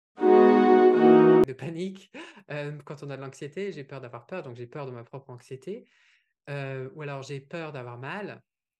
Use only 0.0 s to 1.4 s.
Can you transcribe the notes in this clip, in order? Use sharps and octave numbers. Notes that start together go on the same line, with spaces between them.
G#3 B3 D#4 F#4
E3 A#3 D#4 F#4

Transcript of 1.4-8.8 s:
de panique euh, quand on a de l'anxiété. J'ai peur d'avoir peur, donc j'ai peur de ma propre anxiété. Euh, ou alors j'ai peur d'avoir mal,